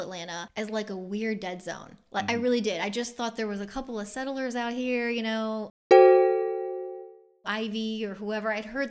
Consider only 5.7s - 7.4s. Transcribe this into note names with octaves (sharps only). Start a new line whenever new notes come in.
F#4 A4 C5 G5